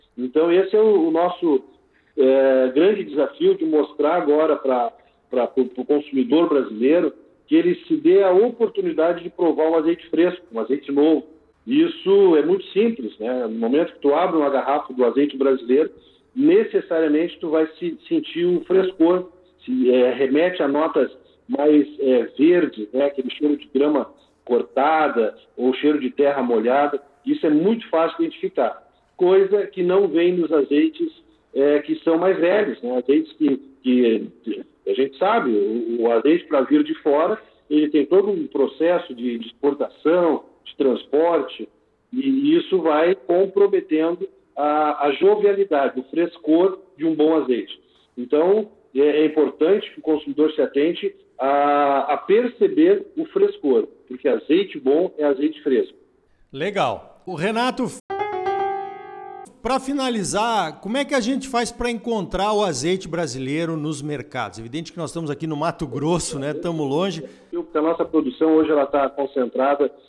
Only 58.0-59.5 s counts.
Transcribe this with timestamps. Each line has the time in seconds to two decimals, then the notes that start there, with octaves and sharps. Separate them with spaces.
58.10 G4
58.19 G#4
58.32 F#4
58.46 G4
58.59 G4